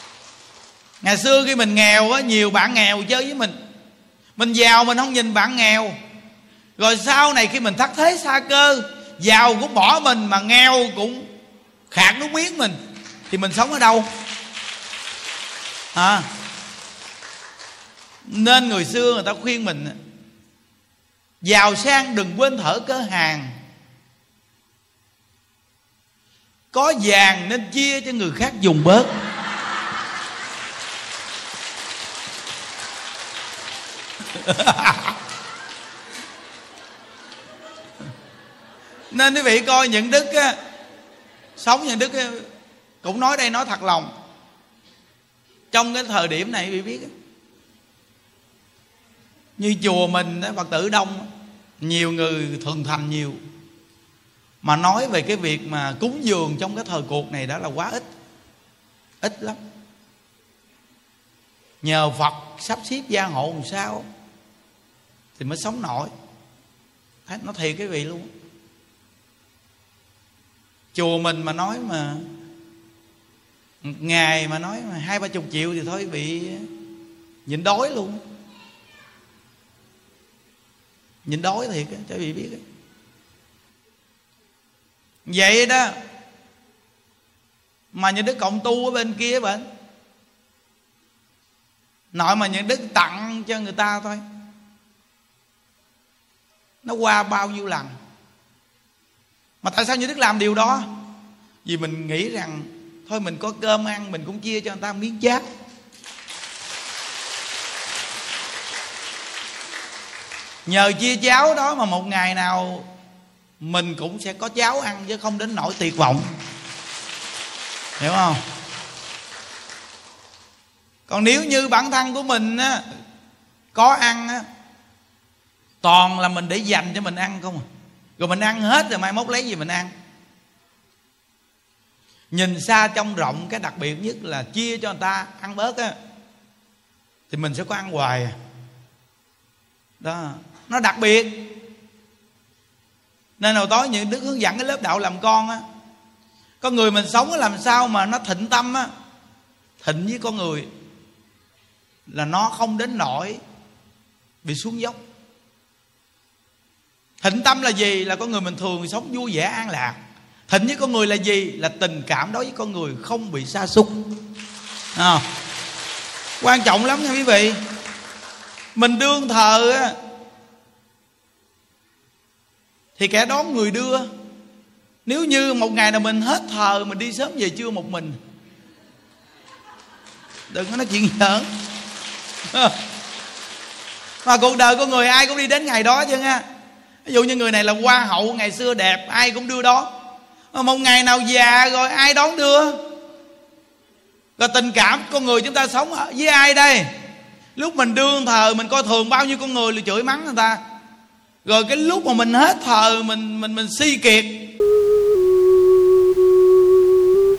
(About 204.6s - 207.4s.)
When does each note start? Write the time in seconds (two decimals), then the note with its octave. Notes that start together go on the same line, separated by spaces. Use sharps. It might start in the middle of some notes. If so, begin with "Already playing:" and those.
Already playing: G#4
205.15 F#4
206.16 F#4
207.15 G4